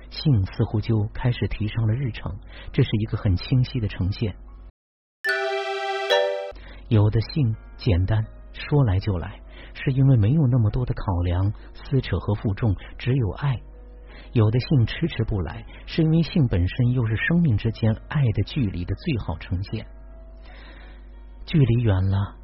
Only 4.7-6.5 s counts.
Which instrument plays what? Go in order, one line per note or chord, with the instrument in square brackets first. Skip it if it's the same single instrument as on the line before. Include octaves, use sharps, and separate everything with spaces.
[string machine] G4 E5 G5 [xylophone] F#6 A6
[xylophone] B4 D5 A#5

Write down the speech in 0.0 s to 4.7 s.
性似乎就开始提上了日程，这是一个很清晰的呈现。